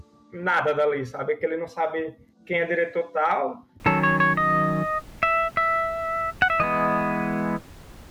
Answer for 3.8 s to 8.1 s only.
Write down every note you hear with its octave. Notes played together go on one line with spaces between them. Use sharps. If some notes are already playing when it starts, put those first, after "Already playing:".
D#3 F#3 C#4 A4
C#5
C#5
D#5
E5
E5
F#5
E5
E3 G#3 B3 D#5